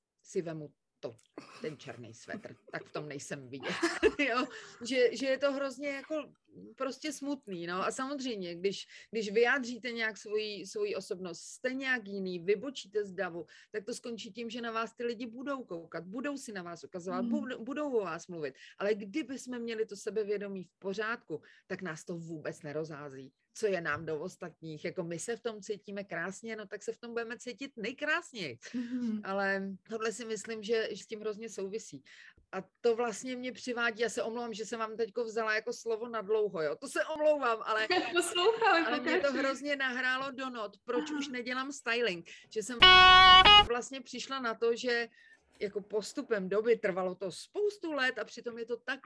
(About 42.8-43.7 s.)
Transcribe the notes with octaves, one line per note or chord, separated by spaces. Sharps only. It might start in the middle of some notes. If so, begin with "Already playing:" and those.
F#4
G#4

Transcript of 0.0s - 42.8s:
si vemu to, ten černý svetr, tak v tom nejsem vidět, jo? Že, že je to hrozně jako prostě smutný, no a samozřejmě, když, když vyjádříte nějak svoji, svoji osobnost, jste nějak jiný, vybočíte z davu, tak to skončí tím, že na vás ty lidi budou koukat, budou si na vás ukazovat, mm. budou, budou o vás mluvit, ale kdyby jsme měli to sebevědomí v pořádku, tak nás to vůbec nerozhází co je nám do ostatních. Jako my se v tom cítíme krásně, no tak se v tom budeme cítit nejkrásněji. Mm-hmm. Ale tohle si myslím, že s tím hrozně souvisí. A to vlastně mě přivádí, já se omlouvám, že jsem vám teďko vzala jako slovo na dlouho, jo. To se omlouvám, ale, ale mě to hrozně nahrálo do not, proč už nedělám styling. Že jsem